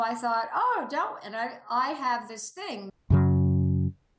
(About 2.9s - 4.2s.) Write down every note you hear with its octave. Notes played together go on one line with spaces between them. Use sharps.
F#2 C#3 F#3